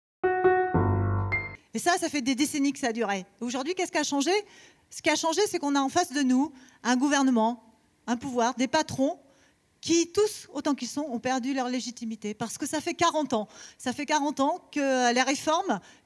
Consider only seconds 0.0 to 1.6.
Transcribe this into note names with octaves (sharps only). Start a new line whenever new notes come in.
F#4
F#4
G1
C7